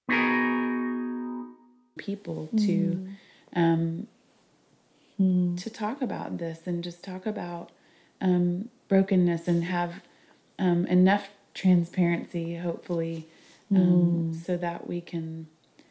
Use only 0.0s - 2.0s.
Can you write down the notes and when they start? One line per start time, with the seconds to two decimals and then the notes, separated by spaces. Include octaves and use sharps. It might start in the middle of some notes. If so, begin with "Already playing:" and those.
0.09 B3 D#4 F#4 G#4 A#4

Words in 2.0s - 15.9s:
people mm. to um, mm. to talk about this and just talk about um, brokenness and have um, enough transparency, hopefully, um, mm. so that we can,